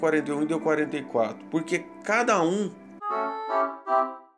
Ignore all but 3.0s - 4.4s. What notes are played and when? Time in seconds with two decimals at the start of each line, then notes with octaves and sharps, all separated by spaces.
3.01 G#4
3.09 A3 C#4 F#4 A4
3.48 C#4 E4 G4
3.86 C4 E4 G4